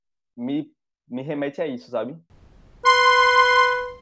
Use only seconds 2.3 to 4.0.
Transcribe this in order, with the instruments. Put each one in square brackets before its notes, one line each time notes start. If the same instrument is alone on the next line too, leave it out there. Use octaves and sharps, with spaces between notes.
[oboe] B4 [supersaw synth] C6